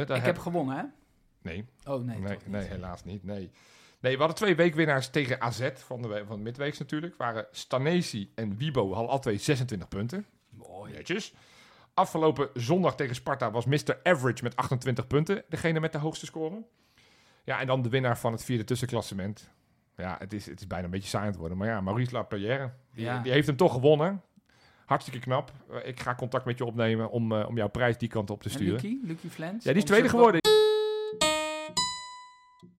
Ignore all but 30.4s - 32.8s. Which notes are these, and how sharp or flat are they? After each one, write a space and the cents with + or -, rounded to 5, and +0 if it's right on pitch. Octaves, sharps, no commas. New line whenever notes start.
A4 -45
D#4 -10
B5 +15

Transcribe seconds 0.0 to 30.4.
Daar Ik heb gewonnen, hè? Nee, Oh, nee. nee, toch niet. nee, helaas niet. Nee. Nee, we hadden twee weekwinnaars tegen AZ van de, van de midweeks natuurlijk. Waren Stanesi en Wibo, hadden al twee 26 punten. Mooi. Netjes. Afgelopen zondag tegen Sparta was Mr. Average met 28 punten. Degene met de hoogste score. Ja, en dan de winnaar van het vierde tussenklassement. Ja, het is, het is bijna een beetje saai aan het worden. Maar ja, Maurice Lapierre, die, Ja. die heeft hem toch gewonnen. Hartstikke knap. Eh, Ik ga contact met je opnemen om, eh, om jouw prijs die kant op te En sturen. Lucky? Lucky Flens? Ja, die is tweede geworden.